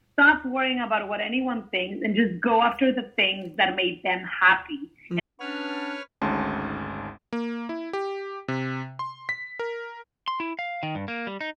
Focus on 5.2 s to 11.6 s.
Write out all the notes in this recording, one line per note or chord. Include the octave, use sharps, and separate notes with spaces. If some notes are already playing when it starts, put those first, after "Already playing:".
B3 C#4 D4 B4 C#5 F6
G#1 D2 G#2 C#4 A5 C6
A#3
E4
G4
C3
C6
B6
A#4
C6
E4
F5
D#3
G2
A#3
G3
D#4